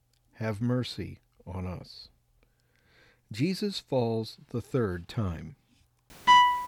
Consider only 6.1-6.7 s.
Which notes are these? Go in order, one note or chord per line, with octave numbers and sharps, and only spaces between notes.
B5